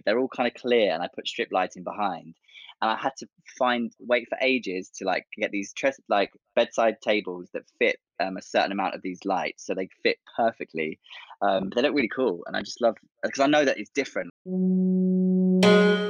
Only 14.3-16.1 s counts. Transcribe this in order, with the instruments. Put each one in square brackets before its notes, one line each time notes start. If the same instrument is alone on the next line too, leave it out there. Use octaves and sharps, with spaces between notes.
[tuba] F#3
[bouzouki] G#3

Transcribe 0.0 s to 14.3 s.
They're all kind of clear, and I put strip lighting behind. And I had to find wait for ages to like get these tres- like bedside tables that fit um, a certain amount of these lights, so they fit perfectly. Um, they look really cool, and I just love because I know that it's different.